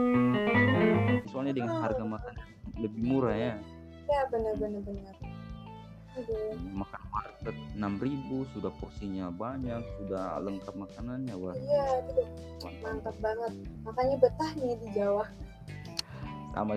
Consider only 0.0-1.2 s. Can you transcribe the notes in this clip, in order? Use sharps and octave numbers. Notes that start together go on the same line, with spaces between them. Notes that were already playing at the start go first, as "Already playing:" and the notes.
Already playing: B3
B2
G#3
A#3
G#2 B3
C4
F3 G#3
A3
G#2 A#3
B3